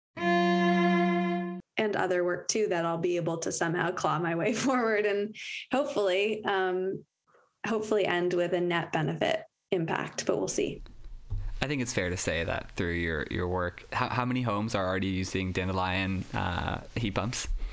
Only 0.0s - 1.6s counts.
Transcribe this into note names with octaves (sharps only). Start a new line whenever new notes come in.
F#3 F4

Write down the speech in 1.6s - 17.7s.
and other work too that I'll be able to somehow claw my way forward and hopefully um, hopefully end with a net benefit impact but we'll see I think it's fair to say that through your your work how, how many homes are already using dandelion uh, heat pumps